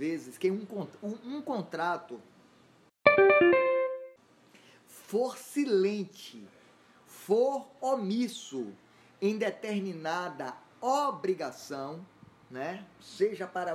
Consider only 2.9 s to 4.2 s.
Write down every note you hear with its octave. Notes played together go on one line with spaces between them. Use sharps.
D5
G4
D5
F4
C5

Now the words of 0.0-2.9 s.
vezes que um, um, um contrato